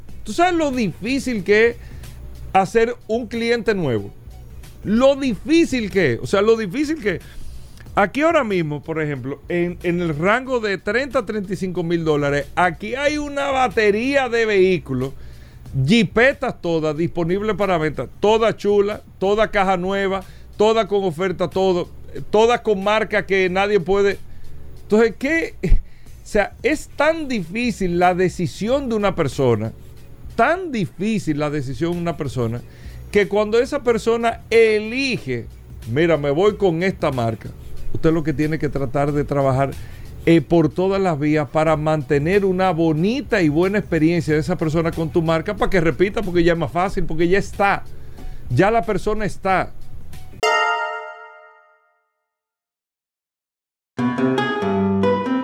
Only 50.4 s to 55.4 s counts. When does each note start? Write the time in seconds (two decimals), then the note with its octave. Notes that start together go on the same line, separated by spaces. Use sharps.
50.43 A4 D#5 F5 A#5
53.99 B2
54.18 C3
54.38 G#4
54.62 G2
55.03 B4
55.26 C4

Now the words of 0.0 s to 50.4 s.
¿Tú sabes lo difícil que es? hacer un cliente nuevo. Lo difícil que es, o sea, lo difícil que es. Aquí ahora mismo, por ejemplo, en, el rango de 30 a 35 mil dólares, aquí hay una batería de vehículos, jipetas todas disponibles para venta, toda chula, toda caja nueva, toda con oferta, todo, todas con marca que nadie puede. Entonces, ¿qué? O sea, es tan difícil la decisión de una persona tan difícil la decisión de una persona que cuando esa persona elige, mira, me voy con esta marca, usted lo que tiene que tratar de trabajar eh, por todas las vías para mantener una bonita y buena experiencia de esa persona con tu marca para que repita, porque ya es más fácil, porque ya está, ya la persona está.